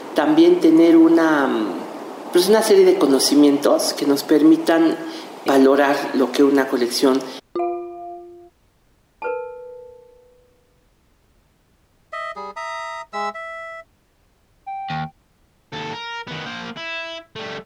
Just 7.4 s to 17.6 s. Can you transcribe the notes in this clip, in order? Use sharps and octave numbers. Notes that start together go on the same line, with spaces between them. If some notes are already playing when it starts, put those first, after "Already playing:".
F4 F5
A#4 B4 A5
D#5 E5
G3 G#4
E5 A#5 D#6
G#3 E5 E6
E5
G5
D#2
D#2 A4
A#4
D#3 B3
A#3 C5
E4
G3 A3